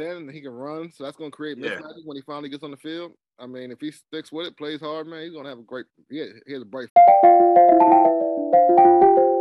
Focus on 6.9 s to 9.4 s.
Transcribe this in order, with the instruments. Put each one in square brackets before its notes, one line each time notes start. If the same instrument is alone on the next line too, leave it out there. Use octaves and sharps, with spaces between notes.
[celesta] F5
D5 G5
F4 F5
F4
C5 F5
E4 E5
A5
E4 G5
B4 E5
D5
D4
C5 F5
F4
G5
F4
G4 G5
C5